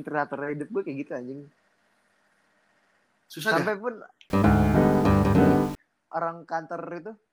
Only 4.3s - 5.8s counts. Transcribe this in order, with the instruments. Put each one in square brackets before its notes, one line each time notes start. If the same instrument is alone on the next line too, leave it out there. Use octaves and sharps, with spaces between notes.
[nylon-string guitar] G2
[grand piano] D2 [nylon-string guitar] G#2
[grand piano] D3 G3 B3 D#4
[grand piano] D2 [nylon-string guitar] G2
[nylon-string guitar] G2
[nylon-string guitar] F#2 [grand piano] D3 G3 B3 D#4